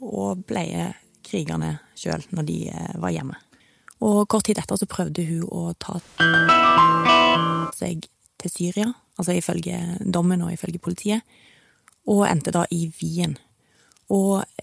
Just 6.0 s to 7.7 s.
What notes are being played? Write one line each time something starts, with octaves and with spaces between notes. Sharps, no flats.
E3 G6
G6
B3 E4 E6
D6
E3 C6
B3 E4 D6
E3